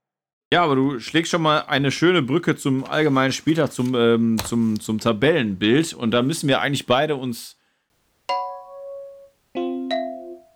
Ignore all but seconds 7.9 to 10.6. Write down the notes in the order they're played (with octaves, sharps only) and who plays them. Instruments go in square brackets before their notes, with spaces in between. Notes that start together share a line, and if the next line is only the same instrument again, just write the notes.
[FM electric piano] C#5 [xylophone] F#5 B5
[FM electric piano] C4 F4
[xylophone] E5 F5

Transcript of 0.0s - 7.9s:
Ja, aber du schlägst schon mal eine schöne Brücke zum allgemeinen Spieltag, zum, ähm, zum, zum Tabellenbild. Und da müssen wir eigentlich beide uns,